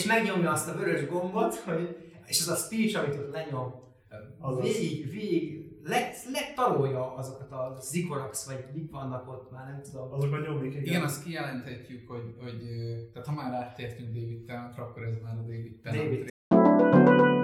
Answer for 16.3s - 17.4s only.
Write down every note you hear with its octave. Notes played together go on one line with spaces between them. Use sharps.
F#3 A3 C4 E4
D4
B4
D3 F#3 B3 C5
B4
B4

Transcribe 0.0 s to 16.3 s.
megnyomja azt a vörös gombot, hogy, és az a speech, amit ott lenyom, Azaz. végig, végig, le, letarolja azokat a zikorax, vagy mik vannak ott, már nem tudom. Azok a nyomik, igen. Igen, azt kijelenthetjük, hogy, hogy tehát ha már áttértünk David Tennantra, akkor ez már a David Tennant David rész.